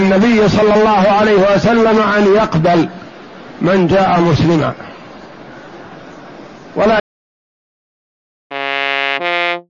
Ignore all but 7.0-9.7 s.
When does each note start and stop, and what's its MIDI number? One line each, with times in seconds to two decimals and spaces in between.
8.52 9.17 49
9.20 9.53 53